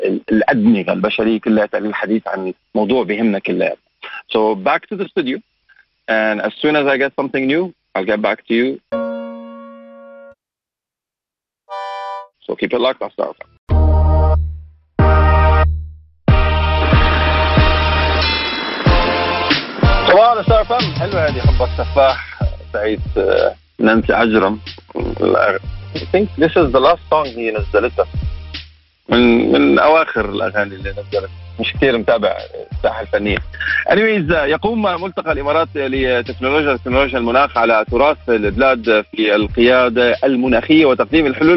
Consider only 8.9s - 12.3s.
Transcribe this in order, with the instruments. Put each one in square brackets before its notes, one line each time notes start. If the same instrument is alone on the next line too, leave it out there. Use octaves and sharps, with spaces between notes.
[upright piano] A#3 C#5
[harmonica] B4 D5 G5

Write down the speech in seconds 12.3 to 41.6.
So keep it locked. I'll start. صباح الخير فم حلوة هذه حبك سفاح سعيد نانسي عجرم. I think this is the last song هي نزلتها. من من أواخر الأغاني اللي نزلت. مش كثير متابع الساحة الفنية. انيويز يقوم ملتقى الإمارات لتكنولوجيا تكنولوجيا المناخ على تراث البلاد في القيادة المناخية وتقديم الحلول